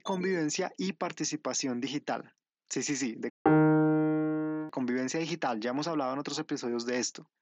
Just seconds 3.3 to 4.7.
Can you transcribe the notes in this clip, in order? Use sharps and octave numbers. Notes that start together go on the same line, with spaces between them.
D#3